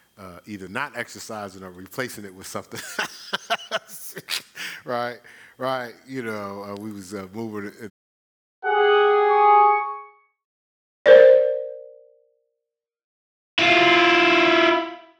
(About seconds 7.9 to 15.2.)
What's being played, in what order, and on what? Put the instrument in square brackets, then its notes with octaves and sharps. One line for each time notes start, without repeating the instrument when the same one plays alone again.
[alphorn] G4 [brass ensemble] G#4 [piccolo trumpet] F#5
[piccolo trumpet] C#6
[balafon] A#4 C5 D5
[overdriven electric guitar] E4 F4